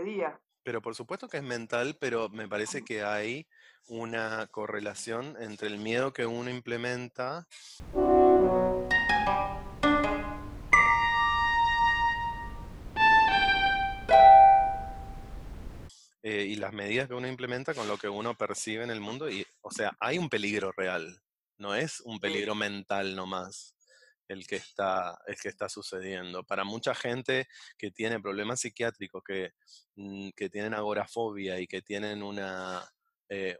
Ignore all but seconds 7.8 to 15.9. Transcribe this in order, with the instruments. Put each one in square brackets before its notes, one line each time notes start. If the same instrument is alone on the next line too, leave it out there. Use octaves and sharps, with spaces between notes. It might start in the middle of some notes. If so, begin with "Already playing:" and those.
[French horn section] C4 D4 E4 F#4
B2 F#3 B3
[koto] A#5
G#5
G3
D4
G#3
[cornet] A#5 [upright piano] D6 [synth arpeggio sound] B6
[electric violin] A5
G5
[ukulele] B4 E5 G5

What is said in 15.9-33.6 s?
eh, y las medidas que uno implementa con lo que uno percibe en el mundo. Y, o sea, hay un peligro real. No es un peligro mental nomás el que está, el que está sucediendo. Para mucha gente que tiene problemas psiquiátricos, que, mm, que tienen agorafobia y que tienen una, eh,